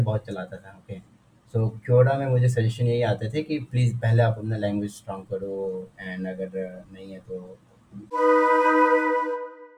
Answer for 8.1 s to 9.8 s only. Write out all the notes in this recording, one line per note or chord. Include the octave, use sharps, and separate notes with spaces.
D#4 B4 B5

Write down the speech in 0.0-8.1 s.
बहुत चलाता था ओके सो क्योरा में मुझे सजेशन यही आते थे कि प्लीज़ पहले आप अपना लैंग्वेज स्ट्रॉन्ग करो एंड अगर नहीं है तो